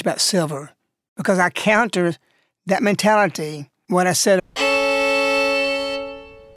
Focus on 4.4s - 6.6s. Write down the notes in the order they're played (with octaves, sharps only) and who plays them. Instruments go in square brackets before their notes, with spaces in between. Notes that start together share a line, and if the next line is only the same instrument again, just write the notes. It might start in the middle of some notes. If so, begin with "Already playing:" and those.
[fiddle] C#4 A4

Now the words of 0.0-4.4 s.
about silver because I counter that mentality, what I said